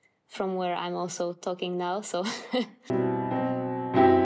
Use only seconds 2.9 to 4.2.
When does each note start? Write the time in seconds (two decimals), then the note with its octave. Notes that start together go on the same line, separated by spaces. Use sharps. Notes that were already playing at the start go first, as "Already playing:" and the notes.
Already playing: B2 G3 C4 E4
3.31 B2 F#3 C4
3.94 F#2 F#3 C4 E4 G4